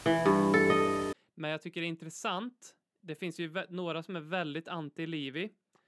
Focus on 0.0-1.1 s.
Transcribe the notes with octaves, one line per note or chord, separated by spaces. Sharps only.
E3
G2
A4
D#5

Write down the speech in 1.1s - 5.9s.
Men jag tycker det är intressant. Det finns ju några som är väldigt anti-Levy